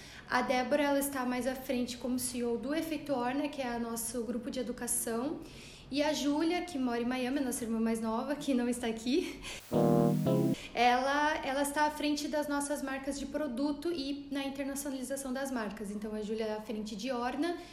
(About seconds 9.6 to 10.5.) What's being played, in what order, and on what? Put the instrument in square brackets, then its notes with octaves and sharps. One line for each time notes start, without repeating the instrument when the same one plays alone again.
[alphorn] A#2 [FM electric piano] D#3 G3 B3 D#4
[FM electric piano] C#3 F3 G#3 C4 E4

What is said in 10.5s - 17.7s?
ela, ela está à frente das nossas marcas de produto e na internacionalização das marcas. Então a Júlia é à frente de Orna